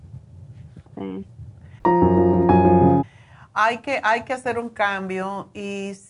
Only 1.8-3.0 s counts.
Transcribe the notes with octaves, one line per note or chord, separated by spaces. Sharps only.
F3 A#5
F#2
F3
F3
F#2 G#5
F3
C#3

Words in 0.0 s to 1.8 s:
Sí.